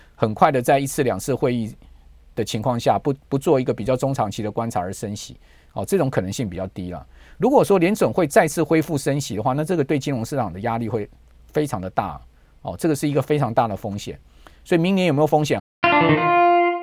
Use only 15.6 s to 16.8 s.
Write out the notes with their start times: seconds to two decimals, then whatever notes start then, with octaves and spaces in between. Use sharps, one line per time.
15.84 F4
15.92 D4
16.01 E3
16.09 D#3
16.17 F4